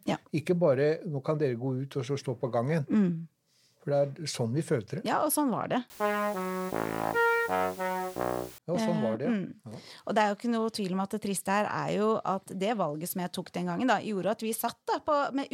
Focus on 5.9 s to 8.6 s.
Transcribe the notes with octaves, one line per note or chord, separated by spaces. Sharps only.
G#3
F#3
A1
A#4
F#2
F#3
B1